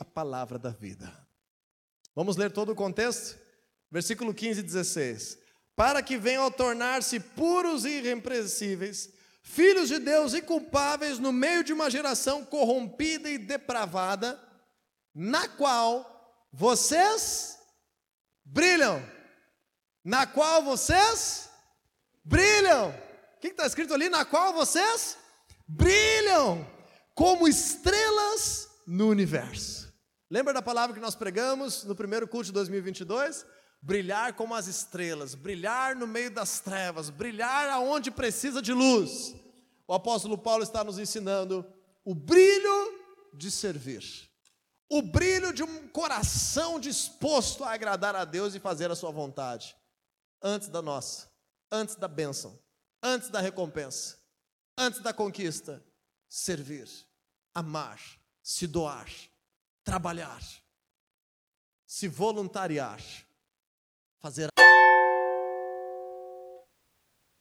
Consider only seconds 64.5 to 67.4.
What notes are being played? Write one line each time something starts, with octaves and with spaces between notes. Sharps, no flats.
F#4 C5 A5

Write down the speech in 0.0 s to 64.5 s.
a palavra da vida. Vamos ler todo o contexto? Versículo 15 e 16 para que venham a tornar-se puros e irrepreensíveis, filhos de Deus inculpáveis no meio de uma geração corrompida e depravada, na qual vocês brilham. Na qual vocês brilham. O que está escrito ali? Na qual vocês brilham como estrelas no universo. Lembra da palavra que nós pregamos no primeiro culto de 2022? Brilhar como as estrelas, brilhar no meio das trevas, brilhar aonde precisa de luz. O apóstolo Paulo está nos ensinando o brilho de servir, o brilho de um coração disposto a agradar a Deus e fazer a sua vontade, antes da nossa, antes da bênção, antes da recompensa, antes da conquista. Servir, amar, se doar, trabalhar, se voluntariar fazer